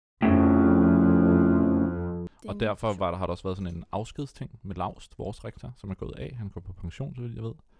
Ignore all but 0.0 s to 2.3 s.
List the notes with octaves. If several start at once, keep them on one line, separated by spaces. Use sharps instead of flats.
F2 A2 C#3